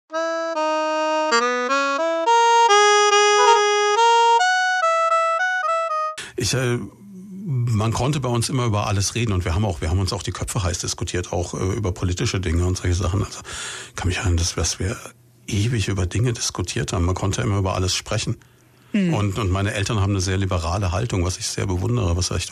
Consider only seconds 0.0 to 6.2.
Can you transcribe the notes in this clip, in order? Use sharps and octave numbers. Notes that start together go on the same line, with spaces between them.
E4
D#4
A#3
B3
C#4
E4
A#4
G#4
G#4
B4
A#4
G#4
A#4
F#5
E5
E5
F#5
D#5
E5
D#5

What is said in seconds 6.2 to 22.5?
ich, äh, man konnte bei uns immer über alles reden und wir haben auch, wir haben uns auch die Köpfe heiß diskutiert, auch äh, über politische Dinge und solche Sachen. Also kann mich erinnern, dass, dass wir ewig über Dinge diskutiert haben. Man konnte immer über alles sprechen. Mhm. Und, und meine Eltern haben eine sehr liberale Haltung, was ich sehr bewundere, was echt